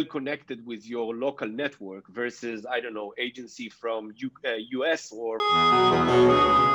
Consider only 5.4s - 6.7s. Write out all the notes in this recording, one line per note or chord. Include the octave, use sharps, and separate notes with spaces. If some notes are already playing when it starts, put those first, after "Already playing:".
Already playing: G#4
E2
B2 F#3
E2
B2 F#3
D2 G#4
C#3 G#3